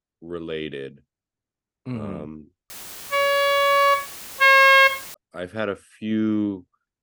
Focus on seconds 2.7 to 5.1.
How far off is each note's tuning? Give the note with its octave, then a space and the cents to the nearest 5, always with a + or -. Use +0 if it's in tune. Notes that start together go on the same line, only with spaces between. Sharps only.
C#5 +25
C#5 -45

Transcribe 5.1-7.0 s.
I've had a few